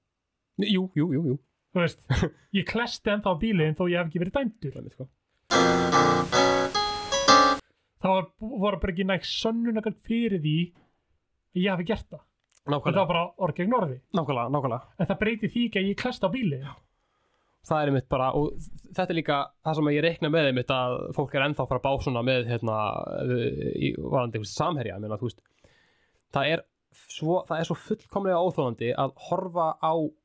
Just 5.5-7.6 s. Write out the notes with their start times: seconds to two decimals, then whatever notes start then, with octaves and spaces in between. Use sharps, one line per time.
5.51 F2 B2 A#3 C4 F4
5.92 F2 A#2 D3
6.33 B2 F#3 B3 C#4
6.75 G#4
7.12 C#5 B5
7.28 C#4 D4 G4 A4 C5 D#5